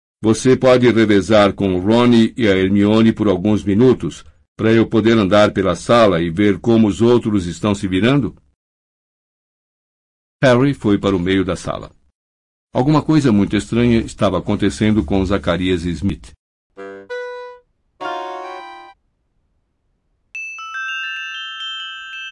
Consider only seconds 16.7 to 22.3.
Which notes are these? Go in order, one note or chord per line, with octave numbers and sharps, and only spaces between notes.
G2
B4
D#4 F4 F#4 C#5 F5
G5 B5
E7
E6
G6
F7
A6
E7
G7
G7
F#7
E7